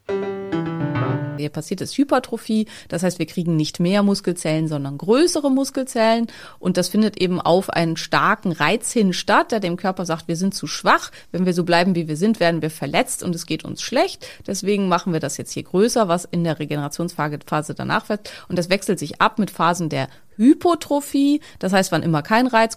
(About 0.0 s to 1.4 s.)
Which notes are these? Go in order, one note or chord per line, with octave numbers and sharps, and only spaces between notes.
G3
G3
E3
E3
D3
B2
C3
D3